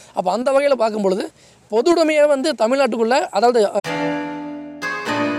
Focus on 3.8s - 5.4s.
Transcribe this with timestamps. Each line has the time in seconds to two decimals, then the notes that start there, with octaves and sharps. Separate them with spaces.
3.84 E2 E3 D4 F5
4.82 G#4 C5 C#5
5.05 G2 A#2 A3 D4 D#5 B5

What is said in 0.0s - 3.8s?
அப்போ அந்த வகையில் பார்க்கும் பொழுது பொதுவுடைமையை வந்து தமிழ்நாட்டுக்குள்ளே அதாவது